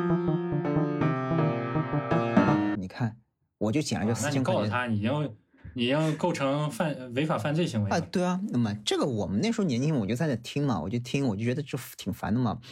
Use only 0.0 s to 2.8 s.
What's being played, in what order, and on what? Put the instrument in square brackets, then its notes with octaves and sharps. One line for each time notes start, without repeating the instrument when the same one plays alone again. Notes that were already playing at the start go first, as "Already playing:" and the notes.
Already playing: [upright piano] F3 F#3
[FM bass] E3
D#3
D3
[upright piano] D3
[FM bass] D#3
[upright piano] C3 [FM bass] D#3
[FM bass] E3
[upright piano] A#2 [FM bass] D#3
[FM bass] D#3
D3
[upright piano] A#2 [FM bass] E3
[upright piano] G2
[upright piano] G#2 [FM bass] D3